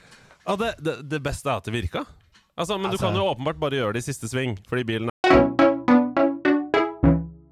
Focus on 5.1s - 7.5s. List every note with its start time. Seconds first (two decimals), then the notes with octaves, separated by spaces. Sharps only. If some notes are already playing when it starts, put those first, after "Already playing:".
5.24 F#4
5.30 C#2 B2 F#3 C#4 E4
5.59 C#4 E4
5.88 B3 D4
6.17 C#4 E4
6.45 D4 F#4
6.74 E4 G#4
7.03 C#2 C#3 E3